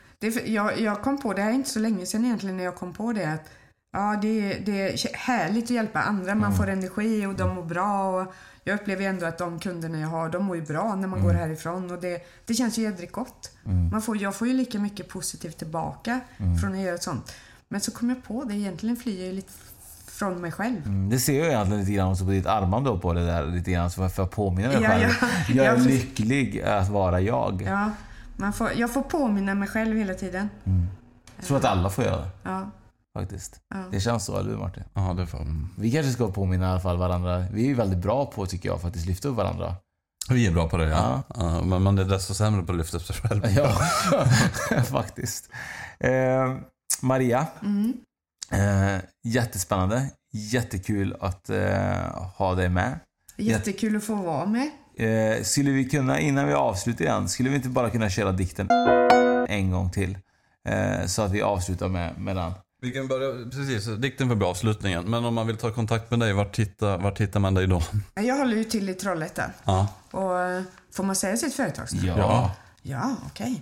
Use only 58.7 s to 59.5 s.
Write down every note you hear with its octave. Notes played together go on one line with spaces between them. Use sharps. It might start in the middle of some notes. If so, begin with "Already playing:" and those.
Already playing: B3 F5
F4 B4 D#5
B3 F#5